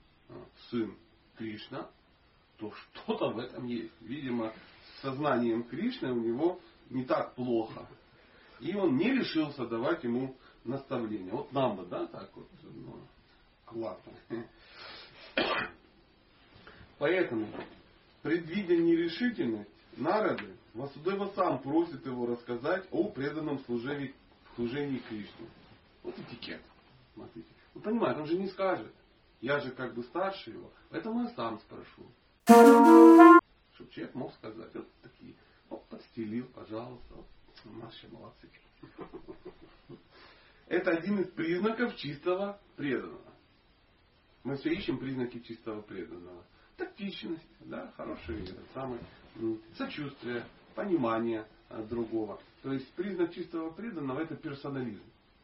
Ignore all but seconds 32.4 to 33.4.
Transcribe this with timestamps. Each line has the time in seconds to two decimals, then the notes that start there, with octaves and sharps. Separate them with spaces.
32.49 A#3 F5
32.65 C#4
32.84 E4
33.18 F4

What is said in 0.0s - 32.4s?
а, сын Кришна, то что-то в этом есть. Видимо, с сознанием Кришны у него не так плохо. И он не решился давать ему наставления. Вот нам бы, да, так вот, ну, классно. Поэтому Предвидя нерешительность народы, Васудева сам просит его рассказать о преданном служении, служении Кришне. Вот этикет. Смотрите. Ну понимаете, он же не скажет. Я же как бы старше его. Поэтому я сам спрошу.